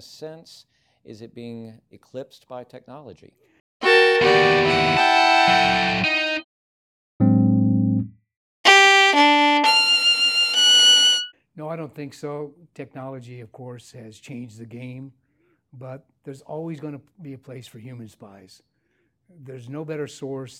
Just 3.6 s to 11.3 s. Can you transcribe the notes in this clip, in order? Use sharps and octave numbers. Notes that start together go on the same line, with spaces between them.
F#4 A#4 G5 A5
D#2 B3 F#4 G4 D5
E4 F#5
G5 A5
F#3 A4
D#4
A2 F#3 G#3 C4 D4
G4
D4
F6
F#6